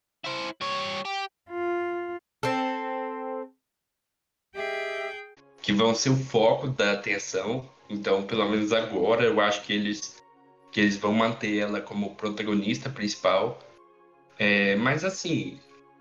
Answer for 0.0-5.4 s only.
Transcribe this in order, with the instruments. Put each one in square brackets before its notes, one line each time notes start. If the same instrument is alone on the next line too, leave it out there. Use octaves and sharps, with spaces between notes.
[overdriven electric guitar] E4 C5
G3 C#5
G4
[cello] F4
[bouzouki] C4 A4
[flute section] G4 D#5 E5 [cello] G#4 G5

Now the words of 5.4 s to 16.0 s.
que vão ser o foco da atenção. Então, pelo menos agora, eu acho que eles que eles vão manter ela como protagonista principal. É, mas assim,